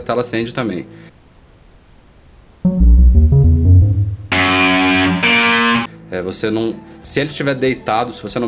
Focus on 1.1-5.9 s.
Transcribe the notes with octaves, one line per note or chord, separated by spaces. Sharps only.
F#3
A#1
B1
D#2
C#3
E2
F#2
G#2
F#2
A#2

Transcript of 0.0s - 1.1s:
tela acende também.